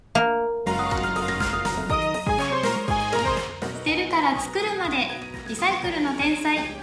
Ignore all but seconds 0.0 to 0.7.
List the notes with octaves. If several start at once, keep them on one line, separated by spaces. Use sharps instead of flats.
A#3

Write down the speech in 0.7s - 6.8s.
てるから作るまでリサイクルの天才